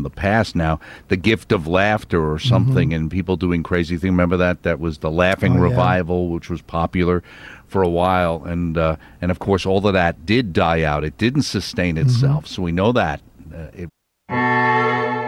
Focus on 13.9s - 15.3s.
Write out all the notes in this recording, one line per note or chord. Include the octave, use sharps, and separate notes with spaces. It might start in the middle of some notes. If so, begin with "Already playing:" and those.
B2 A4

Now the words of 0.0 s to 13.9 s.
the past now, the gift of laughter or something, mm-hmm. and people doing crazy things. Remember that? That was the laughing Oh, yeah. revival, which was popular for a while, and uh, and of course all of that did die out. It didn't sustain itself, so we know that uh, it